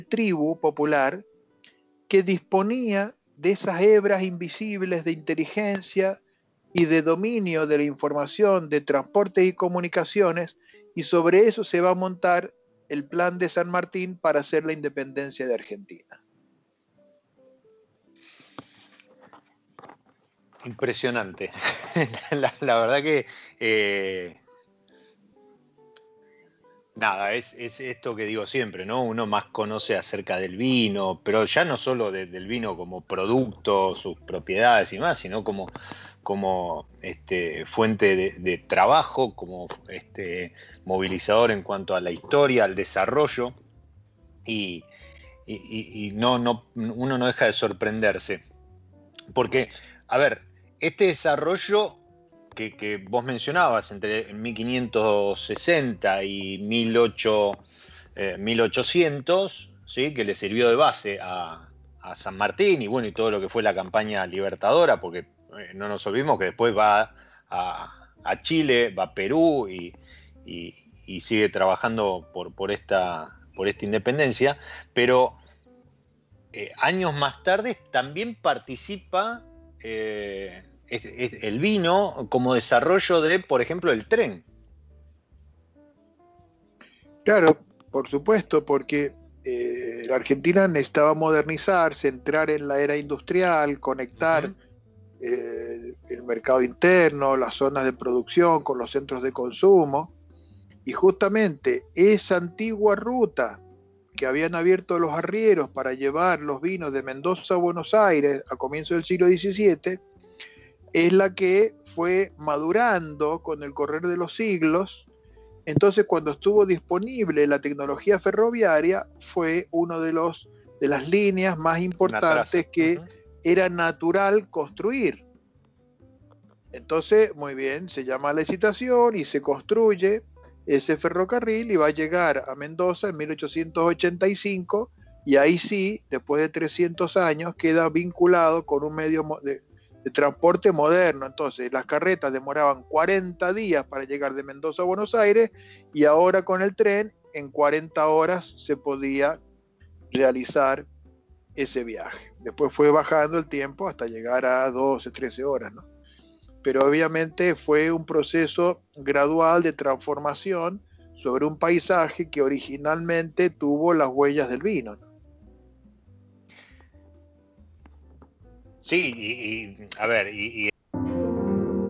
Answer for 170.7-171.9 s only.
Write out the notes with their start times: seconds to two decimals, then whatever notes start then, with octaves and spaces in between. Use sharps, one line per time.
170.94 F2 D4
171.08 C4
171.15 F3
171.22 A#3
171.36 F3 G3
171.47 G3
171.58 F3 G3
171.68 A#3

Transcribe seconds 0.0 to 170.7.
tribu popular que disponía de esas hebras invisibles de inteligencia y de dominio de la información, de transportes y comunicaciones, y sobre eso se va a montar el plan de San Martín para hacer la independencia de Argentina. Impresionante. la, verdad que eh, nada, es, esto que digo siempre, ¿no? Uno más conoce acerca del vino, pero ya no solo del vino como producto, sus propiedades y más, sino como, como este, fuente de, trabajo, como este, movilizador en cuanto a la historia, al desarrollo. Y, no, no, uno no deja de sorprenderse. Porque, a ver, este desarrollo que, vos mencionabas, entre 1560 y 1800, eh, ¿sí? que le sirvió de base a, San Martín y bueno, y todo lo que fue la campaña libertadora, porque eh, no nos olvidemos que después va a, Chile, va a Perú y, sigue trabajando por, esta, independencia, pero eh, años más tarde también participa el vino como desarrollo de, por ejemplo, el tren. Claro, por supuesto, porque eh, la Argentina necesitaba modernizarse, entrar en la era industrial, conectar eh, el mercado interno, las zonas de producción con los centros de consumo. Y justamente esa antigua ruta que habían abierto los arrieros para llevar los vinos de Mendoza a Buenos Aires a comienzos del siglo XVII, es la que fue madurando con el correr de los siglos. Entonces, cuando estuvo disponible la tecnología ferroviaria, fue una de, los, de las líneas más importantes que era natural construir. Entonces, muy bien, se llama la licitación y se construye ese ferrocarril y va a llegar a Mendoza en 1885 y ahí sí, después de 300 años, queda vinculado con un medio de, de transporte moderno. Entonces, las carretas demoraban 40 días para llegar de Mendoza a Buenos Aires y ahora con el tren en 40 horas se podía realizar ese viaje. Después fue bajando el tiempo hasta llegar a 12, 13 horas, ¿no? Pero obviamente fue un proceso gradual de transformación sobre un paisaje que originalmente tuvo las huellas del vino. Sí, y, a ver, y,